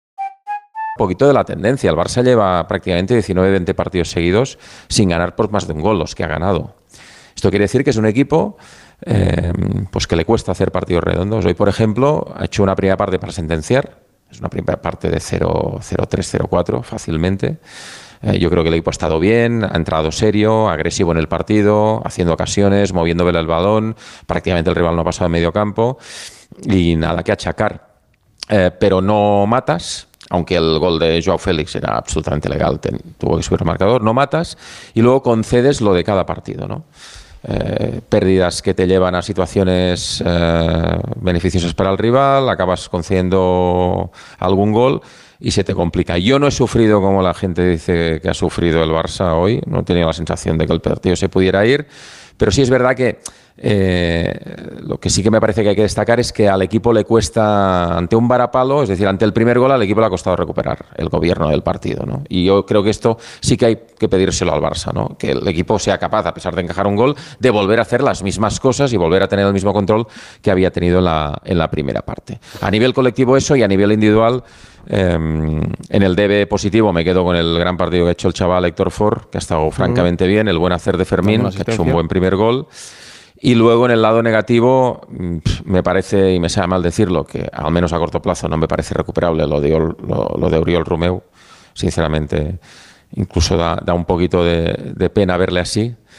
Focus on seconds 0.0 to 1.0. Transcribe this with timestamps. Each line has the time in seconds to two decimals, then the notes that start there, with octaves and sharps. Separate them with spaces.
0.18 G5
0.47 G#5
0.75 A5